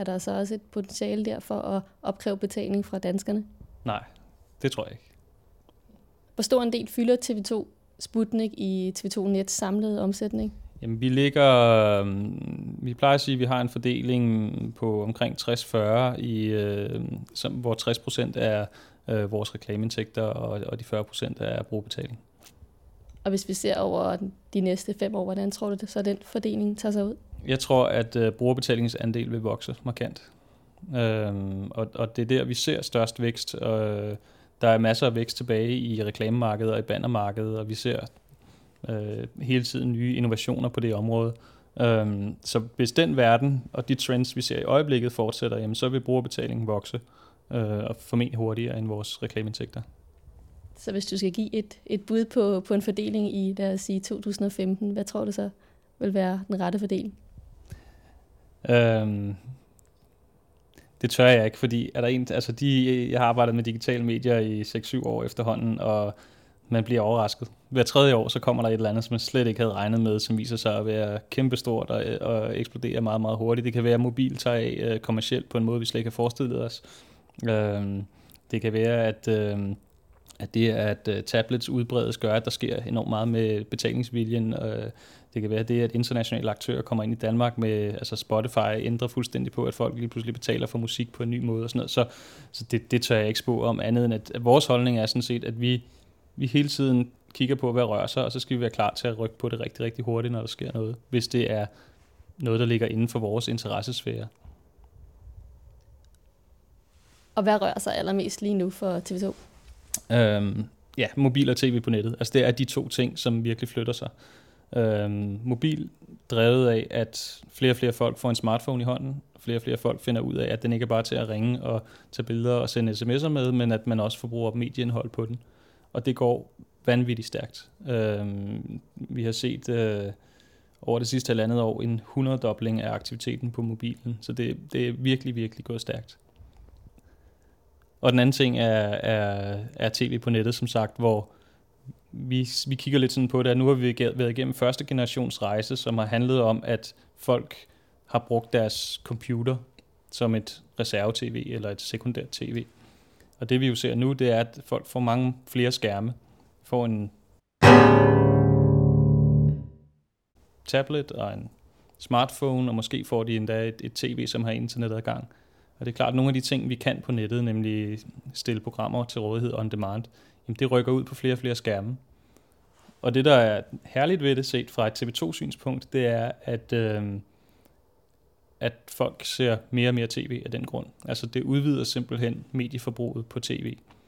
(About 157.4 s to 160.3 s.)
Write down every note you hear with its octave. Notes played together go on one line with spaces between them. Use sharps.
D2 A2 C#3 G3 B3